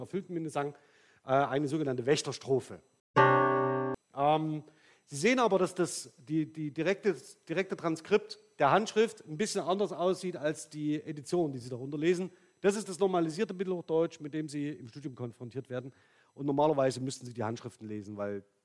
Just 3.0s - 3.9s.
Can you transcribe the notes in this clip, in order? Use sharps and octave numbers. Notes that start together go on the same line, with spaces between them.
C3 D4 C#5